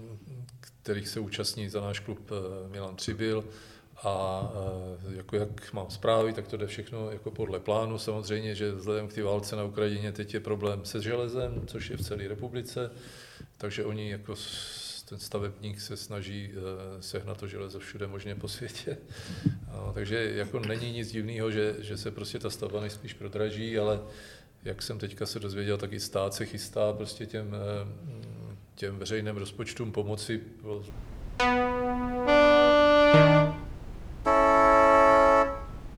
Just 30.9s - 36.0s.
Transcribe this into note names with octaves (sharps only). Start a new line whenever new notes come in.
B3
D4
D#3
C#4 E4 A4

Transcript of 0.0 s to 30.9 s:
kterých se účastní za náš klub eh, Milan Třibil a eh, jako jak mám zprávy, tak to jde všechno jako podle plánu. Samozřejmě, že vzhledem k té válce na Ukrajině teď je problém se železem, což je v celé republice, takže oni jako ten stavebník se snaží eh, sehnat to železo všude možně po světě. No, takže jako není nic divného, že, že se prostě ta stavba nejspíš prodraží, ale jak jsem teďka se dozvěděl, tak i stát se chystá prostě těm těm veřejným rozpočtům pomoci,